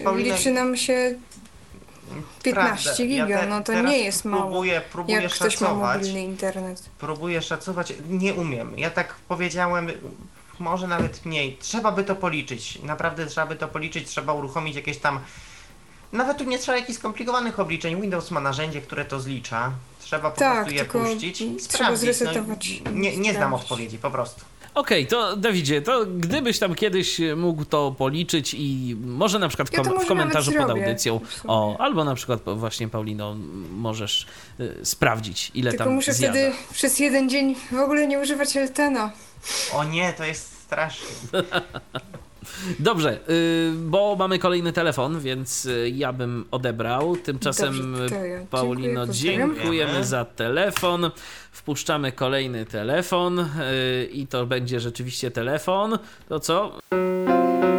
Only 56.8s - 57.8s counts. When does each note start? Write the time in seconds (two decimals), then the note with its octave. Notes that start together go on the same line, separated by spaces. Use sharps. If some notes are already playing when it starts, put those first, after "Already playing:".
56.92 F#3
57.27 C4 F4
57.62 F#3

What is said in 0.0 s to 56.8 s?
Paulina, liczy nam się 15 prawda, giga, ja te- no to nie jest mało. Próbuję, próbuję Jak ktoś ma szacować. mobilny internet. Próbuję szacować, nie umiem. Ja tak powiedziałem, może nawet mniej. Trzeba by to policzyć. Naprawdę trzeba by to policzyć, trzeba uruchomić jakieś tam. Nawet tu nie trzeba jakichś skomplikowanych obliczeń. Windows ma narzędzie, które to zlicza. Trzeba po Tak, prostu je puścić i trzeba sprawdzić. zresetować No, nie, nie znam sprawdzić. odpowiedzi, po prostu. Okej, to Dawidzie, to gdybyś tam kiedyś mógł to policzyć i może na przykład Ja kom- w może komentarzu nawet pod audycją, w o, albo na przykład właśnie Paulino, możesz y, sprawdzić, ile Tylko tam muszę zjada. wtedy przez jeden dzień w ogóle nie używać Eltena. O nie, to jest straszne. Dobrze, y, bo mamy kolejny telefon, więc y, ja bym odebrał. Tymczasem Dobrze, ja Paulino, dziękuję, dziękujemy za telefon. Wpuszczamy kolejny telefon y, i to będzie rzeczywiście telefon. To co,